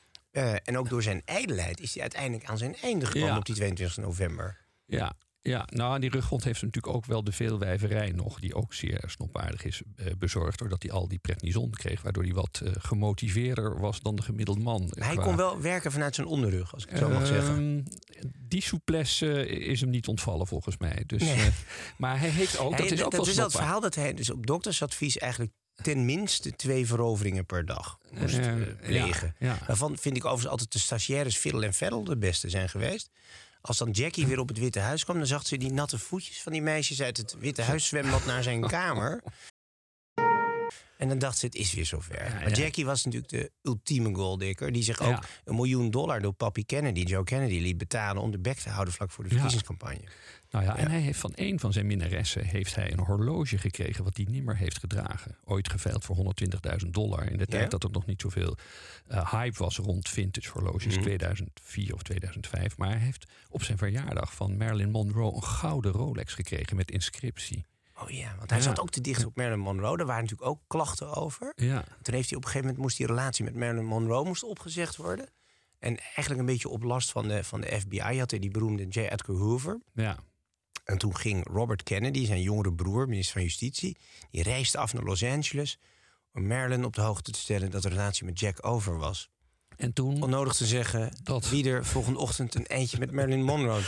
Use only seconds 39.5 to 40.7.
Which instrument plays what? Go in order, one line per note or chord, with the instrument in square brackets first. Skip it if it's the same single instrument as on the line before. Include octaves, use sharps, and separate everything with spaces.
[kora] A#4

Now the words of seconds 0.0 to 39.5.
eh, en ook door zijn ijdelheid is hij uiteindelijk aan zijn einde gekomen op die 22 november. Ja, ja, nou, die ruggrond heeft natuurlijk ook wel de veelwijverij nog, die ook zeer snopwaardig is eh, bezorgd, doordat hij al die prednison kreeg, waardoor hij wat eh, gemotiveerder was dan de gemiddelde man. Maar hij qua- kon wel werken vanuit zijn onderrug, als ik het zo mag zeggen. Ehm, Die souplesse is hem niet ontvallen volgens mij. Dus, Nee. eh, maar hij heeft ook, Hij- dat is ook wel dat snopwaardig. verhaal dat hij dus op doktersadvies eigenlijk ten minste twee veroveringen per dag moest Eh, eh, plegen. ja, ja. Daarvan vind ik overigens altijd de stagiaires Fiddle en Veddle de beste zijn geweest. Als dan Jackie weer op het Witte Huis kwam, dan zag ze die natte voetjes van die meisjes uit het Witte Huis zwembad naar zijn kamer.